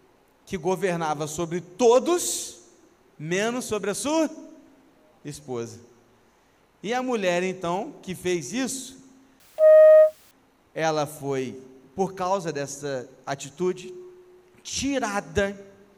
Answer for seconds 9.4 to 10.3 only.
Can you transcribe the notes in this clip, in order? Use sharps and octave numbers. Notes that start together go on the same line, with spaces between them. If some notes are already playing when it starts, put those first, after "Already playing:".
D#5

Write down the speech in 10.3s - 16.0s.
ela foi, por causa dessa atitude, tirada